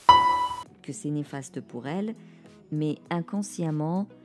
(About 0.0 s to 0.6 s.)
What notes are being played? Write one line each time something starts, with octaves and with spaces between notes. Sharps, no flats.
B5